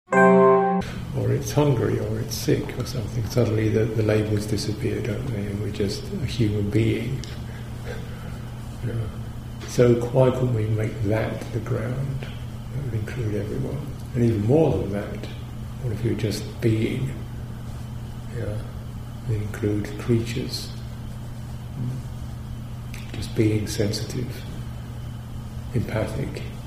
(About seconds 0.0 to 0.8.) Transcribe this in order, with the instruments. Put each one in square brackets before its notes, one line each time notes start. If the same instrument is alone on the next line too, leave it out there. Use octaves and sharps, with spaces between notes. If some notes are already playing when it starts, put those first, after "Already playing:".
[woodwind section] C3 [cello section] F#3 [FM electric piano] C5 G5